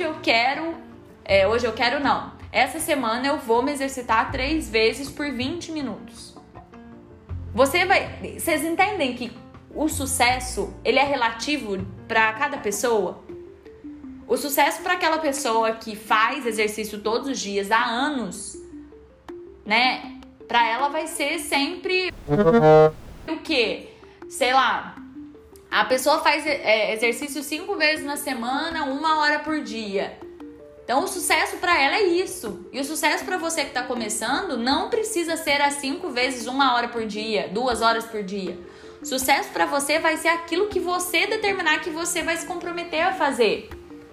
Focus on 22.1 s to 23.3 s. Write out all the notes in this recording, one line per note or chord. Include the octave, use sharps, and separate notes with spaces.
D3
G#3
E3
A#3
D#3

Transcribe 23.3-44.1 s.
o quê? Sei lá, a pessoa faz é, exercício cinco vezes na semana, uma hora por dia. Então, o sucesso para ela é isso. E o sucesso para você que está começando não precisa ser as cinco vezes uma hora por dia, duas horas por dia. Sucesso para você vai ser aquilo que você determinar que você vai se comprometer a fazer.